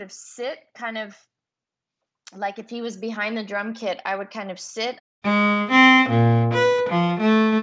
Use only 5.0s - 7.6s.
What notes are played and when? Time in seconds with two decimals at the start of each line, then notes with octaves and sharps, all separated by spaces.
5.24 G#3
5.71 C4
6.09 A#2
6.54 B4
6.89 F3
7.20 A3